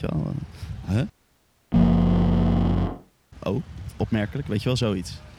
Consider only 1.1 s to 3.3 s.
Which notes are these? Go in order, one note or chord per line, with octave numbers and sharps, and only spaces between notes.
F#1 F3 A#3